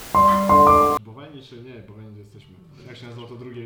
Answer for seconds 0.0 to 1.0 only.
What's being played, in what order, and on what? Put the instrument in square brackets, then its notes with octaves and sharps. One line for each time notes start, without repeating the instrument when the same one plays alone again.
[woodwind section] G3 [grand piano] C6
[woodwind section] D3 [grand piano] C6
[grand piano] D6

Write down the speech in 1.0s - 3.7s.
Boweni czy nie? Boweni jesteśmy. Jak się nazywa to drugie